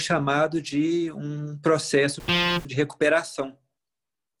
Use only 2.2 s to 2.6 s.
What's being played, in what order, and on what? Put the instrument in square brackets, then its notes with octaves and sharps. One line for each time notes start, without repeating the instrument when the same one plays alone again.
[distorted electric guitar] F3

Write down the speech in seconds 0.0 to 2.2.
chamado de um processo